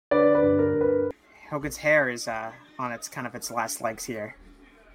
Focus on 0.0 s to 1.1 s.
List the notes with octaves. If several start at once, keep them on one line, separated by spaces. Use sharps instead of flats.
D3 B4 D5
B4
G2
A#4
G2
B4